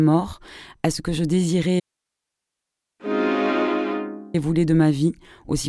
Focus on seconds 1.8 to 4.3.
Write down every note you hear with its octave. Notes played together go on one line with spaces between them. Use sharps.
G#3 C4 C#4 D#4 F4 F#4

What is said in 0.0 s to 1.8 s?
mort, à ce que je désirais